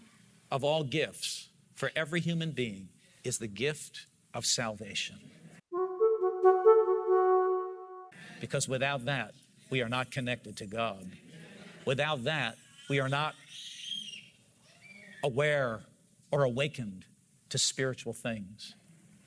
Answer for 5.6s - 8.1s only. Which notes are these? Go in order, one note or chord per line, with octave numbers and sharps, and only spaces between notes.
F4
F#4
A4
F#4
F#4
A4
F#4
F#4